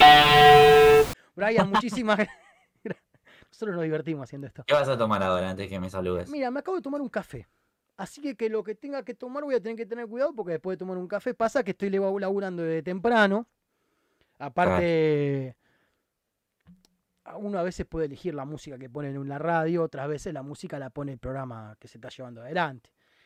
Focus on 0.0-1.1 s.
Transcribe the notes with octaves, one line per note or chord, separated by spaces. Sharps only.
A4 F#5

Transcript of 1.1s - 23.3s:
Brian, muchísimas gracias. Nosotros nos divertimos haciendo esto. ¿Qué vas a tomar ahora antes que me saludes? Mira, me acabo de tomar un café. Así que, que lo que tenga que tomar voy a tener que tener cuidado porque después de tomar un café pasa que estoy laburando de temprano. Aparte, uno a veces puede elegir la música que ponen en la radio, otras veces la música la pone el programa que se está llevando adelante.